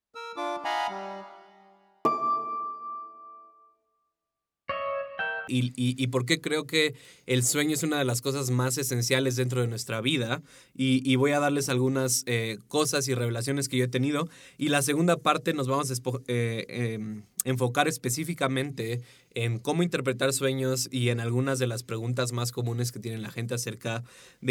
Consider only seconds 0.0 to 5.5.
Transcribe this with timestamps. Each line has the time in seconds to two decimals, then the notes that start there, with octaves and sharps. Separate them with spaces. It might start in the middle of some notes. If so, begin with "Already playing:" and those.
0.15 A#4 E6
0.36 D4 F4 D6
0.65 D#5 F5 F#5 G#5 A#5 B5
0.90 G3
2.05 D6
4.69 C#5 D#5 E5
5.19 A#4 E5 G5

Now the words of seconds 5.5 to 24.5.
y, por qué creo que el sueño es una de las cosas más esenciales dentro de nuestra vida. Y, voy a darles algunas eh, cosas y revelaciones que yo he tenido. Y la segunda parte nos vamos a eh, em, enfocar específicamente en cómo interpretar sueños y en algunas de las preguntas más comunes que tiene la gente acerca de